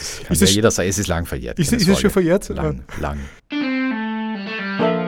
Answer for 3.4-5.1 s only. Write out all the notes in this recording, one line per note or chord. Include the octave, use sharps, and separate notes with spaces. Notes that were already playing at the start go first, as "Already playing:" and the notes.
D4
C4
A3
G3
A3
G3
F3 A#3 D4 A4 E5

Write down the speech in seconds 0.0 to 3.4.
ist ja es, jeder sagen, es ist lang verjährt. Ist, ist es schon verjährt? Lang, lang.